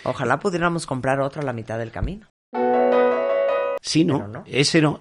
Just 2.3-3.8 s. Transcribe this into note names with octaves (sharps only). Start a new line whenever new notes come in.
B3 F#4 A4
C#5 E5
B4 D#5
C#5 E5
C#5 E5
B4 D#5